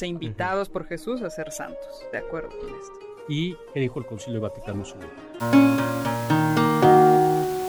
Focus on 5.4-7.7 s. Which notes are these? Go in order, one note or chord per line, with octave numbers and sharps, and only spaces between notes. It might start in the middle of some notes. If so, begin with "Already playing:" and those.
Already playing: A#2
C#4
A#2
A#2
D#3
A#3
D#3 F#4